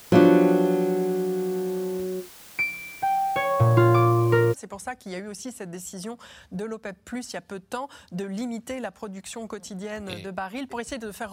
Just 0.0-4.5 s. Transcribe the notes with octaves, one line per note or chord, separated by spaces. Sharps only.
F3 F#3 B3 D4 G4
D7
G5
C#5
A#2
F4
D6
A#4